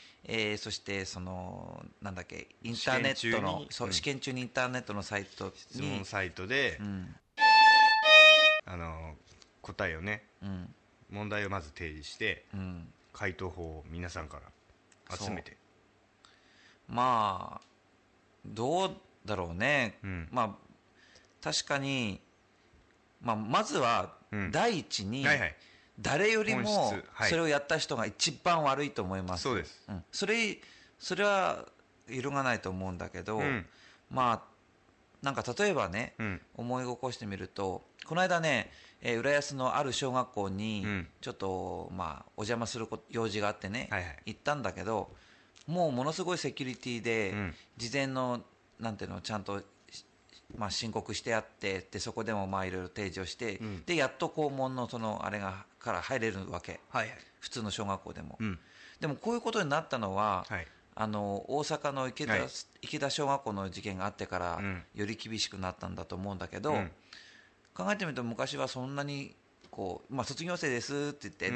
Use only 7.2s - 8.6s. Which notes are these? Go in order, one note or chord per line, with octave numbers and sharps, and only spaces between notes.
A5
D#5